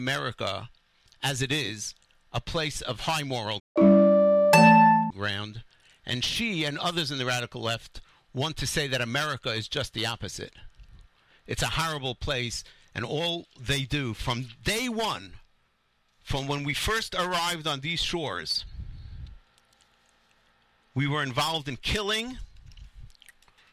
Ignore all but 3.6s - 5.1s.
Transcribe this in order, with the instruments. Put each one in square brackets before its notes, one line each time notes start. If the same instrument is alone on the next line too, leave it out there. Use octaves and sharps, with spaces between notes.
[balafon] G3 C#4 E4 [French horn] D5
[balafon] E3 A3 [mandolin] A5